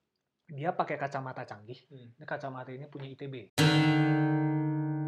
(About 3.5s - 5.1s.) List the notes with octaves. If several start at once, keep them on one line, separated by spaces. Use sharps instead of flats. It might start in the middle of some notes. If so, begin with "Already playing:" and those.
D3 D#3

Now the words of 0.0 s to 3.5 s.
dia pakai kacamata canggih. Hmm. Ini kacamata ini punya ITB.